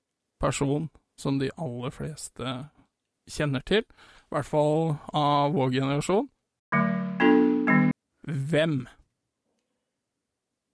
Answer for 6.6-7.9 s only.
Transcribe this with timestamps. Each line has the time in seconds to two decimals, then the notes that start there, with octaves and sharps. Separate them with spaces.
6.72 D3 F#3 A3
7.20 B3 D4 F4 A4
7.67 D#3 G3 B3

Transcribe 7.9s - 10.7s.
Hvem?